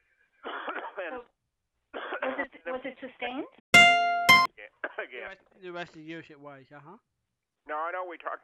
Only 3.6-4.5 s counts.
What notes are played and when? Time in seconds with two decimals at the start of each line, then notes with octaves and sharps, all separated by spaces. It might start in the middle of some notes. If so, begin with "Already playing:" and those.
3.74 F5
4.29 C6